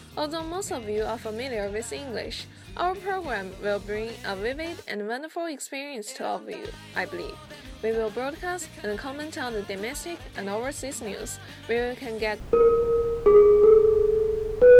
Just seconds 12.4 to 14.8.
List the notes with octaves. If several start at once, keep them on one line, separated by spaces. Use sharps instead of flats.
A#4
G#4
A4
B4